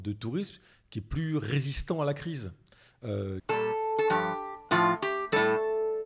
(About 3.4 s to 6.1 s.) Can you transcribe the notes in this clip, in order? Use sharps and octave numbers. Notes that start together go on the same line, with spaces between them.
A#2 G3 A4
A4
G2 F3 G4
A2 F3 F4
G4
A2 G3 A4